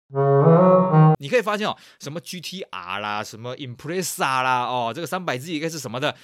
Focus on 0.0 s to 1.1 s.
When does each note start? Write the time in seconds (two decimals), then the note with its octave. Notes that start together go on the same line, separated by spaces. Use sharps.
0.13 C#3
0.44 E3
0.59 F#3
0.90 D#3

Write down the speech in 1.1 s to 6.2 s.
你可以发现哦，什么 GTR 啦，什么 Impreza。大啦哦，这个三百 Z 应该是什么的？